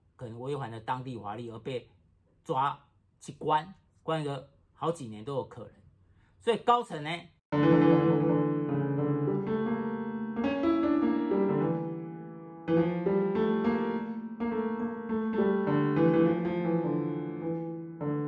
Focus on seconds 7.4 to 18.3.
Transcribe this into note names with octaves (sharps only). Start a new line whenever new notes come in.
D3
E3
D3
E3
D3
E3
D3
E3
D3
C#3
D3
G3
A3
A#3
A#3
C#4
E4
D4
A#3
G3
D3
E3
E3
F3
G3
A3
A#3
A#3
A3
A#3
A3
A3
G3
D3
E3
E3
F3
F3
E3
D3
E3
D3